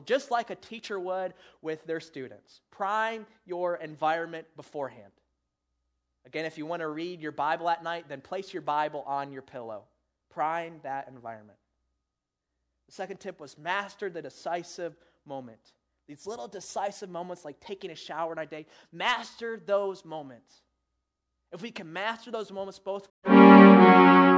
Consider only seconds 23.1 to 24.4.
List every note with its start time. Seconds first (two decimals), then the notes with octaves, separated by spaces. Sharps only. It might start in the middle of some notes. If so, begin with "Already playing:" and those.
23.26 G3 A#3 C#4
23.77 F#3 C#4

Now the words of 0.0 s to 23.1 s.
just like a teacher would with their students. Prime your environment beforehand. Again, if you want to read your Bible at night, then place your Bible on your pillow. Prime that environment. The second tip was master the decisive moment. These little decisive moments, like taking a shower in our day, master those moments. If we can master those moments both